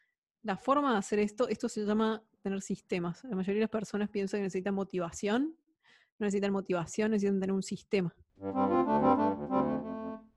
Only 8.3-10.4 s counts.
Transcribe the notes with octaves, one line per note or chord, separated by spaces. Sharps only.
G2
G2 G3 C4
D2 C4 F4
D2 A3 D4
G2 G3 C4
G2 A3 D4
D2
D2 G3 C4
F2 A3
F2 A3
F2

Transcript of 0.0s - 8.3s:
La forma de hacer esto, esto se llama tener sistemas. La mayoría de las personas piensan que necesitan motivación. No necesitan motivación, necesitan tener un sistema.